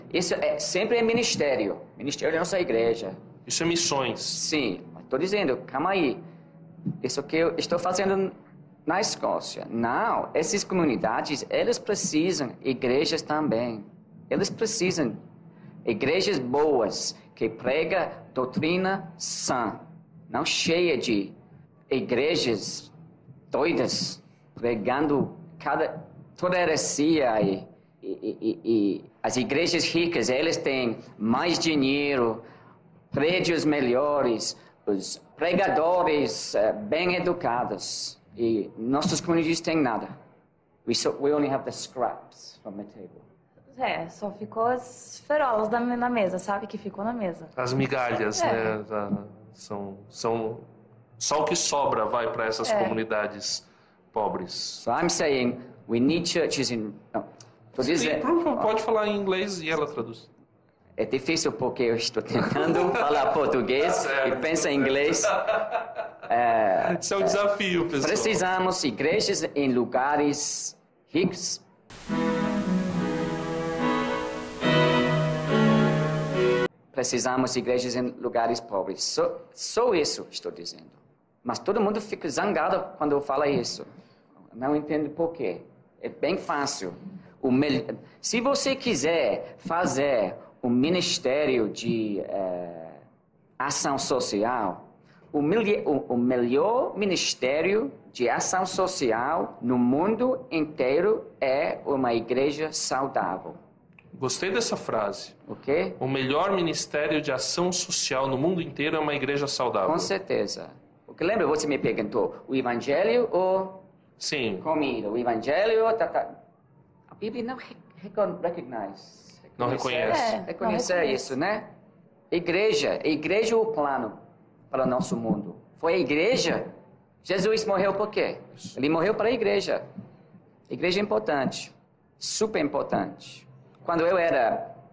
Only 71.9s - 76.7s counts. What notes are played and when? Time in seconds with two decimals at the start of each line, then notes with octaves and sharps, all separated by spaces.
72.08 E3 G#3 B3 D#4
72.37 G#3
72.64 F#3
72.93 E3 B3 D#4 G#4
73.77 B3 D#4 A4 C#5
74.62 D#3 F#3 B3 E4 B4 D#5
75.04 D#3
75.46 A3 C#4 F#4
76.31 F#3 C#4 F#4 B4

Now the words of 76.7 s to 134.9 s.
precisamos igrejas em lugares pobres. Só, só isso estou dizendo. Mas todo mundo fica zangado quando eu falo isso. Não entendo por quê. É bem fácil. O mel- Se você quiser fazer um ministério de eh, ação social, o, o- o melhor ministério de ação social no mundo inteiro é uma igreja saudável, Gostei dessa frase. ok? O melhor ministério de ação social no mundo inteiro é uma igreja saudável. Com certeza. Porque lembra, você me perguntou, o evangelho ou Sim. comida? O evangelho, tá, tá. a Bíblia não re- recon- recognize. Não reconhece. É, não reconhece. isso, né? Igreja, igreja é o plano para o nosso mundo. Foi a igreja. Jesus morreu por quê? Ele morreu para a igreja. Igreja é importante, super importante. Quando eu era